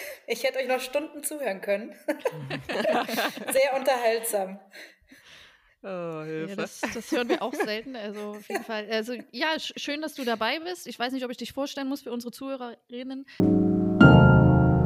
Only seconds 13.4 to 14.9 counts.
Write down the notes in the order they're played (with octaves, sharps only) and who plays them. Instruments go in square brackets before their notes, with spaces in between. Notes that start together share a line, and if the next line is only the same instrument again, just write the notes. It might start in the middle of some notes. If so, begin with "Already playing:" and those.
Already playing: [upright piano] G#2 F#3 C#4
F1 D#2 D#3 F#3 F6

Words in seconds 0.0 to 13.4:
Ich hätte euch noch Stunden zuhören können. Sehr unterhaltsam. Oh, Hilfe. Ja, das, das, hören wir auch selten. Also auf jeden Fall. Also ja, schön, dass du dabei bist. Ich weiß nicht, ob ich dich vorstellen muss für unsere Zuhörerinnen.